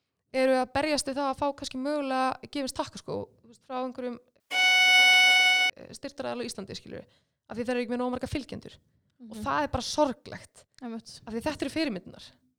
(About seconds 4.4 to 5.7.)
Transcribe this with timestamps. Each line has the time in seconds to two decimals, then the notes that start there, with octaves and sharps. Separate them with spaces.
4.53 F#5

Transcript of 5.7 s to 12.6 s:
styrtaræðal á Íslandi skilur af því þær eru ekki með nómarga fylgjendur. Og Mhm. það er bara sorglegt. Af því þetta eru fyrirmyndinar